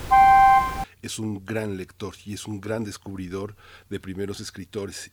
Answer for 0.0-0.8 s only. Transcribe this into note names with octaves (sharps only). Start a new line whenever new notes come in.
G5 C6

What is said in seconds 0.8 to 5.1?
es un gran lector y es un gran descubridor de primeros escritores.